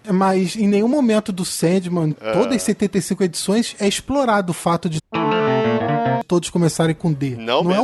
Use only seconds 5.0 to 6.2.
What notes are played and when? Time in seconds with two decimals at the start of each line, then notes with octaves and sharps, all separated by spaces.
5.14 E3 A3
5.23 D3
5.31 F3
5.40 D3
5.47 C3
5.64 A#2
5.80 A2 A#3
5.88 D3
6.06 C3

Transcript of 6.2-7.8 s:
todos começarem com D. Não é mesmo.